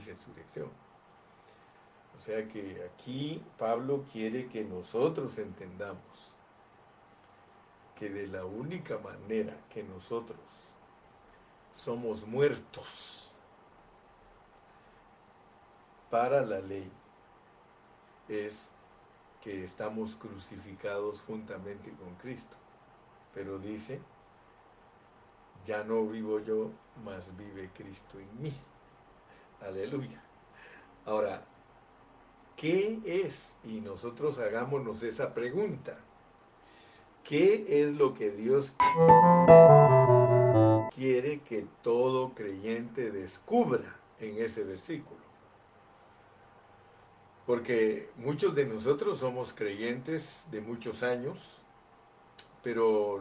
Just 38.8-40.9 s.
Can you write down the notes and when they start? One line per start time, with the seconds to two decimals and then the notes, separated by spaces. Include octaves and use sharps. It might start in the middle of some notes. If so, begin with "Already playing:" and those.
Already playing: B5
38.95 E3
39.08 A5
39.22 F3
39.47 E3 E5
39.68 D3
39.88 C3
40.07 B2
40.28 B2
40.54 A2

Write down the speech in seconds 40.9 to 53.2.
quiere que todo creyente descubra en ese versículo? Porque muchos de nosotros somos creyentes de muchos años, pero